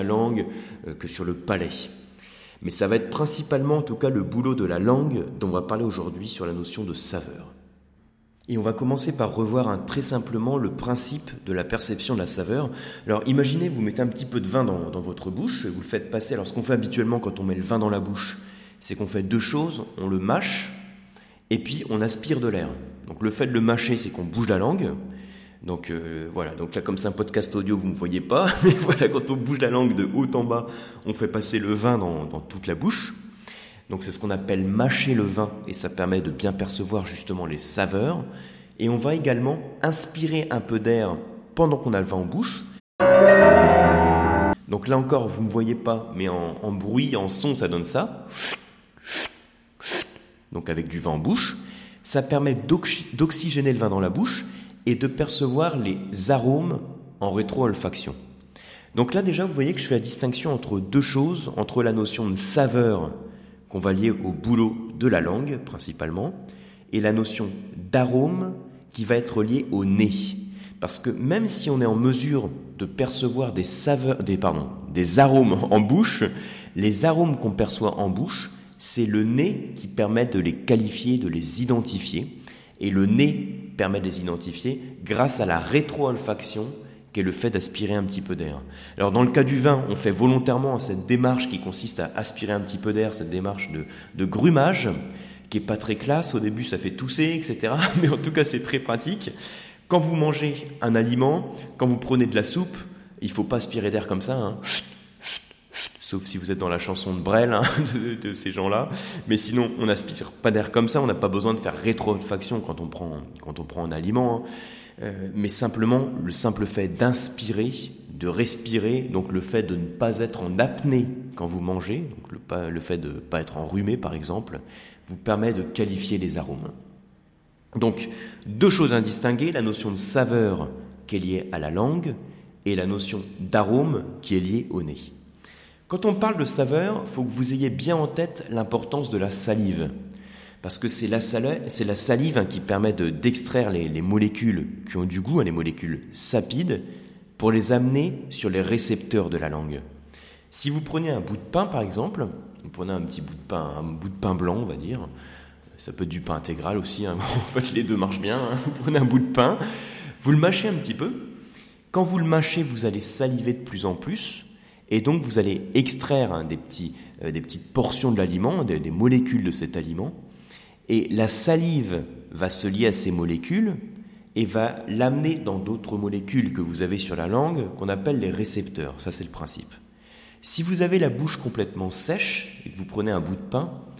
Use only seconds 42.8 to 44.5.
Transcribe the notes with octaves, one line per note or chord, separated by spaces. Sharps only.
C2 C#5
D5
G3
D#5
E2 E5
F5
F3
F#5
E2
E3
G2